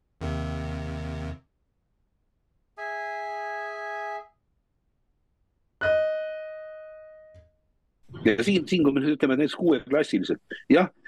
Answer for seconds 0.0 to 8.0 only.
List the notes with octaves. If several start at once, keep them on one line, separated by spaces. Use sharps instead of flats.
D#2 C3
G#4 E5 G#5
D#5 F#6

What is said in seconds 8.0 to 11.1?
ja siin, siin, kui me ütleme näiteks kuueklassilised, jah,